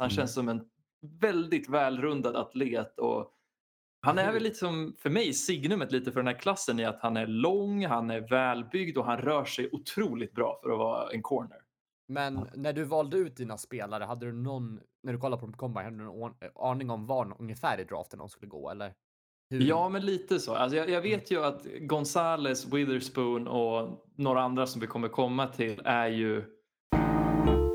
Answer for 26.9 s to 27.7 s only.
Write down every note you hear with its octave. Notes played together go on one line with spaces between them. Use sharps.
A1 D3 D#4
C#2 F4 A4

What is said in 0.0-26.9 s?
Han Mm. känns som en väldigt välrundad atlet och han är väl lite som, för mig, signumet lite för den här klassen i att han är lång, han är välbyggd och han rör sig otroligt bra för att vara en corner. Men när du valde ut dina spelare, hade du någon, när du kollade på Combine, hade du någon an- aning om var ungefär i draften de skulle gå eller? Hur? Ja, men lite så. Alltså jag, jag vet ju att Gonzales, Witherspoon och några andra som vi kommer komma till är ju